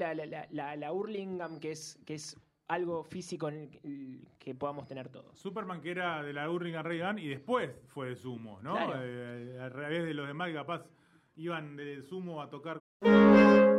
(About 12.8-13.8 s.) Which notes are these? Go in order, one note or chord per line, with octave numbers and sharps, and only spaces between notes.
G#3 C#4 A#4
C5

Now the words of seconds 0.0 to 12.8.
La, la, la, la- Hurlingham, que es, que es algo físico en el- que podamos tener todos. Superman que era de la Hurlingham Reagan y después fue de Sumo, ¿no? Claro. Eh, al revés de los demás capaz iban de Sumo a tocar